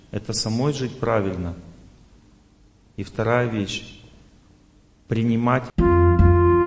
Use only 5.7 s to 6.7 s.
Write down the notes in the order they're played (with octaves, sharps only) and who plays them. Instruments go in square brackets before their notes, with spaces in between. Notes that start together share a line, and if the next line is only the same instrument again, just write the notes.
[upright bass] F2 [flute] F4
[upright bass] F2 [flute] F4